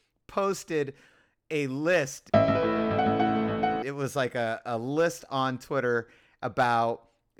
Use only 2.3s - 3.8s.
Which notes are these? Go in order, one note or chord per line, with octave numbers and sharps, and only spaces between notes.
A1 E5
A1
B4
A2
A3
A1
F#5
A1
A2 F#5
A3
A1
F#5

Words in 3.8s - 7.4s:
It was like a, a list on Twitter about